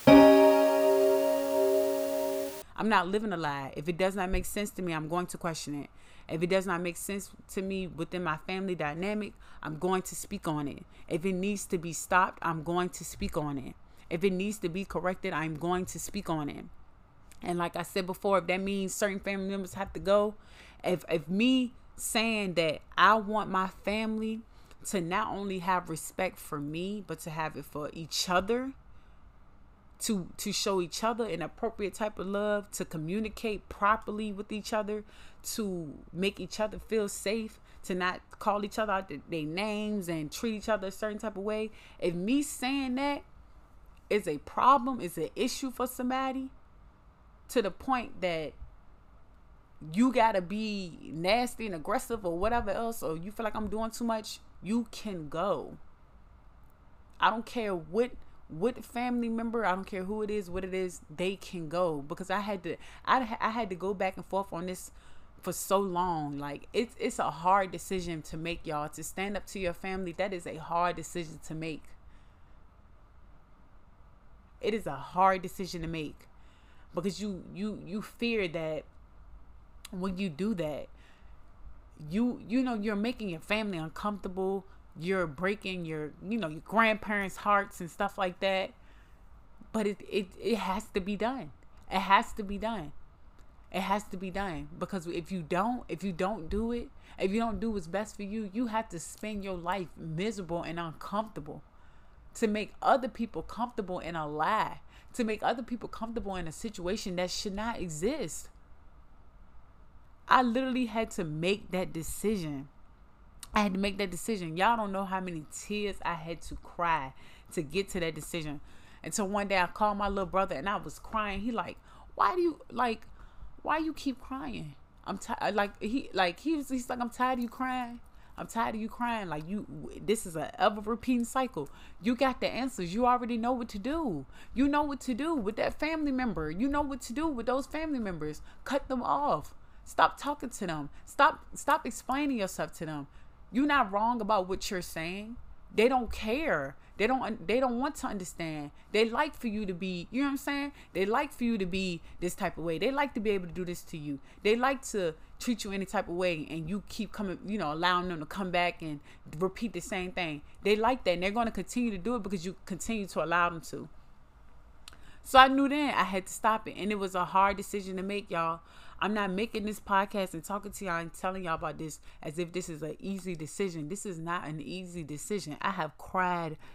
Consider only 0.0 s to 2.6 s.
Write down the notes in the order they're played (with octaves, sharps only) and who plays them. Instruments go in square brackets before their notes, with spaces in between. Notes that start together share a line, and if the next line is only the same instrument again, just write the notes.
[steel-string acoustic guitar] C#4 [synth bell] G4 D#5 A#5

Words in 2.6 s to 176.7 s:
I'm not living a lie. If it does not make sense to me, I'm going to question it. If it does not make sense to me within my family dynamic, I'm going to speak on it. If it needs to be stopped, I'm going to speak on it. If it needs to be corrected, I'm going to speak on it. And like I said before, if that means certain family members have to go, if if me saying that I want my family to not only have respect for me, but to have it for each other, to to show each other an appropriate type of love, to communicate properly with each other, to make each other feel safe, to not call each other out their names and treat each other a certain type of way. If me saying that is a problem, is an issue for somebody, to the point that you gotta be nasty and aggressive or whatever else, or you feel like I'm doing too much, you can go. I don't care what what family member, I don't care who it is, what it is, they can go because I had to I I had to go back and forth on this for so long. Like it's it's a hard decision to make, y'all. To stand up to your family, that is a hard decision to make. It is a hard decision to make because you you you fear that when you do that you you know you're making your family uncomfortable. You're breaking your you know your grandparents hearts and stuff like that. But it it, it has to be done. It has to be done. It has to be done. Because if you don't if you don't do it if you don't do what's best for you you have to spend your life miserable and uncomfortable to make other people comfortable in a lie to make other people comfortable in a situation that should not exist I literally had to make that decision. I had to make that decision. Y'all don't know how many tears I had to cry to get to that decision. Until one day I called my little brother and I was crying. He like, why do you like why you keep crying? I'm tired uh, like he like he was he's like, I'm tired of you crying. I'm tired of you crying. Like you, this is a ever repeating cycle. You got the answers. You already know what to do. You know what to do with that family member. You know what to do with those family members. Cut them off. Stop talking to them. Stop stop explaining yourself to them. You're not wrong about what you're saying. They don't care. They don't they don't want to understand. They like for you to be, you know what I'm saying? They like for you to be this type of way. They like to be able to do this to you. They like to treat you any type of way and you keep coming, you know, allowing them to come back and repeat the same thing. They like that and they're going to continue to do it because you continue to allow them to. So I knew then I had to stop it. And it was a hard decision to make, y'all. I'm not making this podcast and talking to y'all and telling y'all about this as if this is an easy decision. This is not an easy decision. I have cried